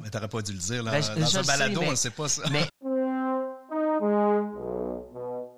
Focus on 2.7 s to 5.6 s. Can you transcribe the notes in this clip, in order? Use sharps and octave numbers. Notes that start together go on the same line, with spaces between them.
C4
D#4
G#3
B1
B2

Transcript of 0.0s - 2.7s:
Mais t'aurais pas dû le dire là, ben, dans un balado, on sait pas ça. Mais,